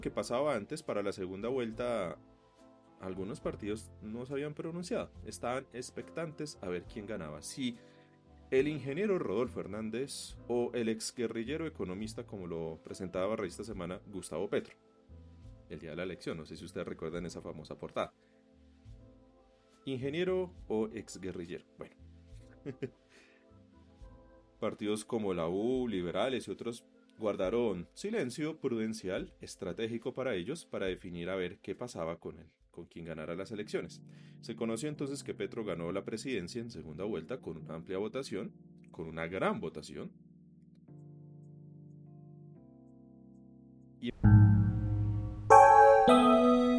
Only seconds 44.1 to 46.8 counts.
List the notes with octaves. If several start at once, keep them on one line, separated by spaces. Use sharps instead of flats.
A#1 G#2
A4 C#5 G5 G#5
B3 E5 D#6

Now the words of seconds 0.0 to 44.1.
que pasaba antes para la segunda vuelta, algunos partidos no se habían pronunciado, estaban expectantes a ver quién ganaba, si el ingeniero Rodolfo Hernández o el ex guerrillero economista como lo presentaba esta semana Gustavo Petro el día de la elección. No sé si ustedes recuerdan esa famosa portada. Ingeniero o exguerrillero. Bueno. Partidos como la U, liberales y otros guardaron silencio prudencial, estratégico para ellos, para definir a ver qué pasaba con él, con quien ganara las elecciones. Se conoció entonces que Petro ganó la presidencia en segunda vuelta con una amplia votación, con una gran votación, y